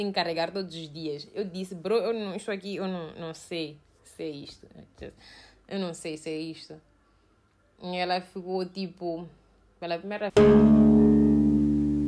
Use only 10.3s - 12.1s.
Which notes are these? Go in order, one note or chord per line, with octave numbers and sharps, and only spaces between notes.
D2 G#3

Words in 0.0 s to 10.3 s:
tenho que carregar todos os dias. Eu disse, bro, eu não, isto aqui eu não, não sei se é isto. Eu não sei se é isto. E ela ficou tipo, pela primeira